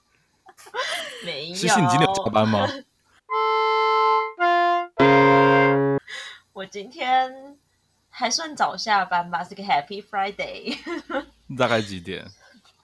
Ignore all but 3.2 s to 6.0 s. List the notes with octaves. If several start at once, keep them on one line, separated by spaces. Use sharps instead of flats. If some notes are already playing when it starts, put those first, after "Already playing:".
A4 C6
F4 F5
C#3 A#4 C5 F5